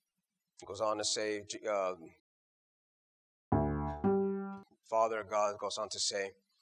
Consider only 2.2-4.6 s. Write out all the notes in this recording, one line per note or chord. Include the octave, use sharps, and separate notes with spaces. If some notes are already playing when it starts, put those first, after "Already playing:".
D2
G3